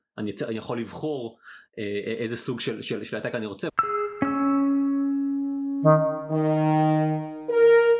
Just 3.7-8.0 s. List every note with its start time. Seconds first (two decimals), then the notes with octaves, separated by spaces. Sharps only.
3.79 G#4 E6
4.22 C#4 E6
5.83 D#3
6.31 D#3
7.49 A#4